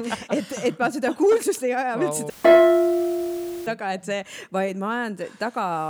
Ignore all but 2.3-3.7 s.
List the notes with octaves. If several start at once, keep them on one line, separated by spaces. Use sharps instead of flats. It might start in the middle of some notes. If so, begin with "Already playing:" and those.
F4 E5